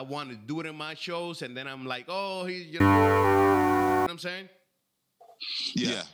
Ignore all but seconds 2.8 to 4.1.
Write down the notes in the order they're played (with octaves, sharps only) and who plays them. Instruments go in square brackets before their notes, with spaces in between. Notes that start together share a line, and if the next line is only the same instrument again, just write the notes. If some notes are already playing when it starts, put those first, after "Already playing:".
Already playing: [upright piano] G2
[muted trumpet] A4
G4
F#4